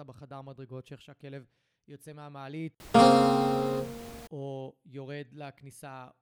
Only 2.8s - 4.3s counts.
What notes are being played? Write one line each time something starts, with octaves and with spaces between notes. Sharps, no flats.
C#3 A#3 C4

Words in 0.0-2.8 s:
בחדר מדרגות, שאיך שהכלב יוצא מהמעלית